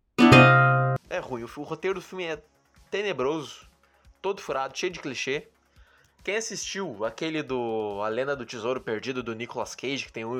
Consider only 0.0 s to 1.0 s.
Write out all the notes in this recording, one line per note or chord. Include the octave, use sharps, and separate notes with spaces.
B3 D4 E4
C3 C4 D#5 F5